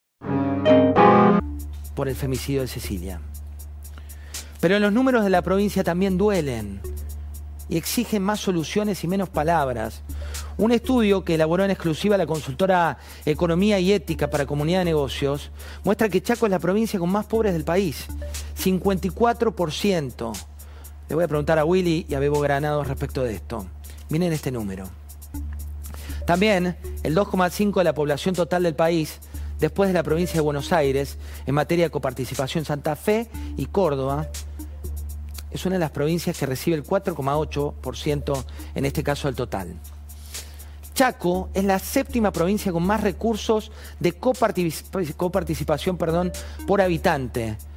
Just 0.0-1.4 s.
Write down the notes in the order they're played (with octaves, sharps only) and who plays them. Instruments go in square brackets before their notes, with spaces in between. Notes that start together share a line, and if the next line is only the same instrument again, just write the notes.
[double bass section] G2 C#3
[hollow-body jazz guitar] C4 A#4 D#5
[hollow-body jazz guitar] B2 G#5 [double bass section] F3 G#3 [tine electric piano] B3 F#4 G4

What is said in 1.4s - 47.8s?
por el femicidio de Cecilia. Pero los números de la provincia también duelen y exigen más soluciones y menos palabras. Un estudio que elaboró en exclusiva la consultora Economía y Ética para Comunidad de Negocios muestra que Chaco es la provincia con más pobres del país, 54%. Le voy a preguntar a Willy y a Bebo Granados respecto de esto. Miren este número. También el 2,5% de la población total del país después de la provincia de Buenos Aires en materia de coparticipación. Santa Fe y Córdoba es una de las provincias que recibe el 4,8% en este caso del total. Chaco es la séptima provincia con más recursos de coparticipación perdón, por habitante.